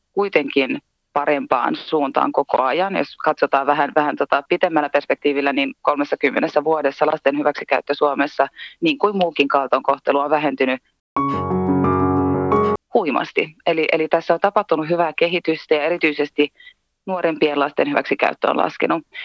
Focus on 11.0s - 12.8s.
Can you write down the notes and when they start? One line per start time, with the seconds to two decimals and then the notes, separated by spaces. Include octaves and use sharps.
11.16 C#3 C#6
11.34 F#2
11.50 F#3
11.68 C#3
11.84 F#2 D6
12.00 C#3
12.17 C#3
12.34 F#2
12.52 G#3 C#6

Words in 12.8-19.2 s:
huimasti. Eli, eli tässä on tapahtunut hyvää kehitystä ja erityisesti nuorempien lasten hyväksikäyttö on laskenut.